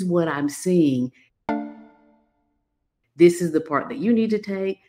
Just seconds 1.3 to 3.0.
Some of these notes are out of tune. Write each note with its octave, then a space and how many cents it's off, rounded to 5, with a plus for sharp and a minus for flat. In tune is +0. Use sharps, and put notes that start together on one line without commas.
A3 +20 D4 +0 F5 +10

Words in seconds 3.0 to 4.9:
This is the part that you need to take.